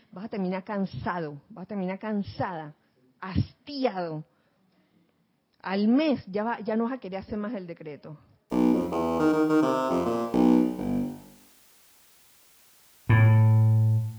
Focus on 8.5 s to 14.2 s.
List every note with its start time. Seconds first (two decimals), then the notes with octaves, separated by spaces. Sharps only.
8.51 B1
8.73 F2
8.92 E2
9.19 D#3
9.33 D#3
9.49 D#3
9.63 C3
9.90 F2
10.06 A#2
10.33 B1
10.78 G1
13.09 A2